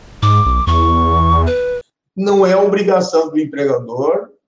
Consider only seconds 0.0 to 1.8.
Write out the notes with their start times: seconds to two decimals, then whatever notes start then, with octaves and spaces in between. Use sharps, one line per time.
0.22 G#2 D6
0.46 B1
0.67 E2 C#6
1.46 B4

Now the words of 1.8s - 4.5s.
não é obrigação do empregador